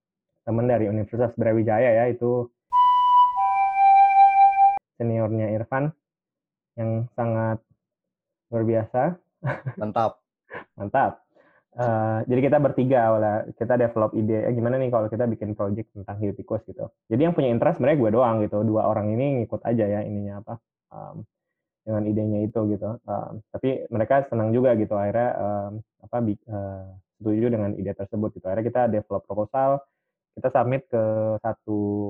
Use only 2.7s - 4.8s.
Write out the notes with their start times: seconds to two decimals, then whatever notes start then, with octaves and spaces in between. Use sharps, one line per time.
2.72 B5
3.36 G5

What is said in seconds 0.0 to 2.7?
teman dari Universitas Brawijaya ya itu